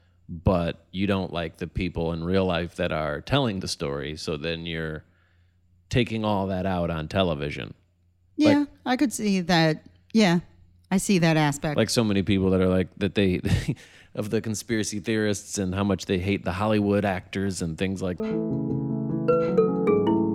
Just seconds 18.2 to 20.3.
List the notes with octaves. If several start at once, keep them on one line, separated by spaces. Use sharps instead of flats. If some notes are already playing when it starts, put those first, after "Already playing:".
Already playing: A3 A4
E3
C#3
C#3
A3
E3
A3 B4
F#3
A4
C#4
G#2 G#4
A3 E4